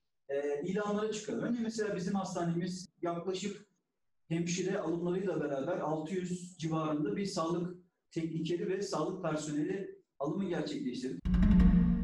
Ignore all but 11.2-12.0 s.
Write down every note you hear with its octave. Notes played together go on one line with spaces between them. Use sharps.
F3
F#3
G#3
F3
A#3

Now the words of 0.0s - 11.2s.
e, ilanlara çıkıyor. Örneğin mesela bizim hastanemiz yaklaşık hemşire alımlarıyla beraber 600 civarında bir sağlık teknikeri ve sağlık personeli alımı gerçekleştirdi.